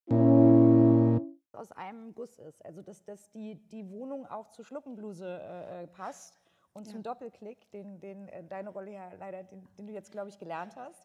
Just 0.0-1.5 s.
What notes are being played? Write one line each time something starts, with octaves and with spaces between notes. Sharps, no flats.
A#2 C#4 E4